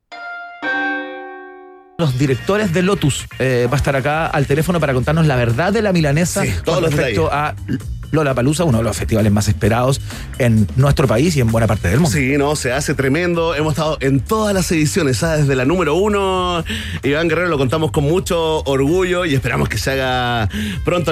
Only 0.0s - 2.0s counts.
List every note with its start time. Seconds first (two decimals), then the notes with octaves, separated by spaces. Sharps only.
0.12 F5
0.63 D4 F#4 C5 G5